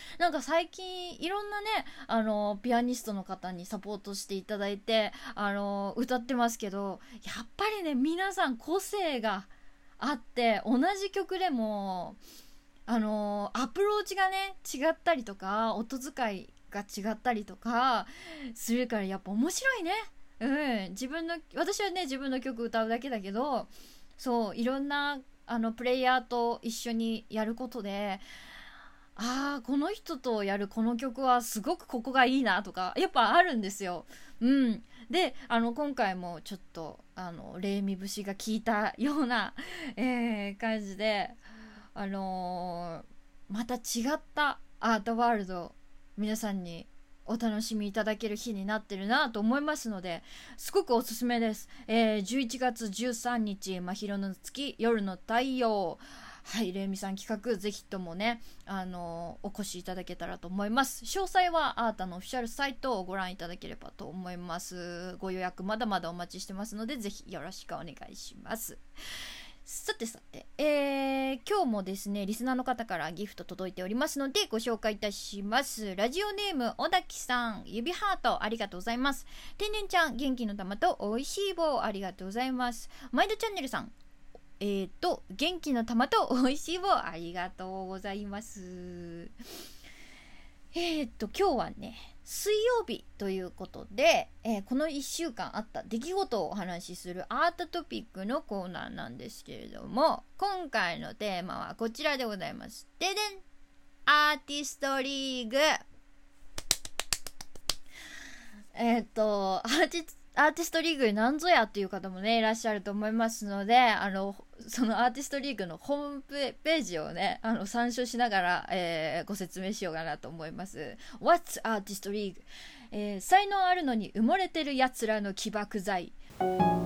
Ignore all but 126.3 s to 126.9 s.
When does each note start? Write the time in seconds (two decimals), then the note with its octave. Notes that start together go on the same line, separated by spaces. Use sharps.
126.40 F#3 F#5
126.59 A#1 G#5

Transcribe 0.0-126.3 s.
なんか最近いろんなね、あの、ピアニストの方にサポートしていただいて、あの、歌ってますけど、やっぱりね、皆さん個性があって、同じ曲でも、あのアプローチがね、違ったりとか、音遣いが違ったりとか、するからやっぱ面白いね。うん。自分の、私はね、自分の曲歌うだけだけど、そう、いろんな、あの、プレイヤーと一緒にやることで、ああ、この人とやるこの曲はすごくここがいいなとか、やっぱあるんですよ。うん。で、あの、今回もちょっと、あの、霊味節が効いたような、えー、感じで、あのーまた違ったアートワールド、皆さんにお楽しみいただける日になってるなと思いますので、すごくおすすめです。えー、11月13日、真昼の月、夜の太陽。はい、レイミさん企画、ぜひともね、あのーお越しいただけたらと思います。詳細はアータのオフィシャルサイトをご覧いただければと思います。ご予約まだまだお待ちしてますので、ぜひよろしくお願いします。さてさて、えー、今日もですね、リスナーの方からギフト届いておりますので、ご紹介いたします。ラジオネーム、小滝さん、指ハート、ありがとうございます。天然ちゃん、元気の玉と美味しい棒、ありがとうございます。マイドチャンネルさん、えーと、元気の玉と美味しい棒、ありがとうございます。えーと、今日はね、水曜日ということで、えーこの一週間あった出来事をお話しするアートトピックのコーナーなんですけれども、今回のテーマはこちらでございます。ででんアーティストリーグえっ、と、アーティスアーティストリーグなんぞやっていう方もね、いらっしゃると思いますので、あの、そのアーティストリーグのホームページをね、あの、参照しながら、えーご説明しようかなと思います。What's Artist League? えー才能あるのに埋もれてる奴らの起爆剤。